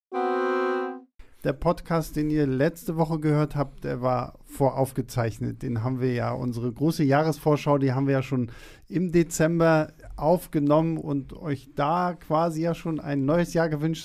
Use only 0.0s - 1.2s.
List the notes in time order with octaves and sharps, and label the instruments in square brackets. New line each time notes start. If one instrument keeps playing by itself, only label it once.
[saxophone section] B3 C4 [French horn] F#4